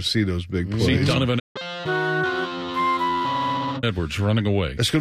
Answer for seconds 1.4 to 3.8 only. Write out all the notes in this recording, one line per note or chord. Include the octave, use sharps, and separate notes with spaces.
C5 F5
D#3 F#4
C4 F4
C6
B5
C3 C#4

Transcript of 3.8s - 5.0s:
Edwards running away. It's going